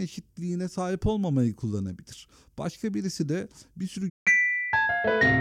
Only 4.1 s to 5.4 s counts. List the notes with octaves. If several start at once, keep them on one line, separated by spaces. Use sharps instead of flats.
B6 D7
A5 G#6
F5
A3 B4
D1 C3 F5 A#6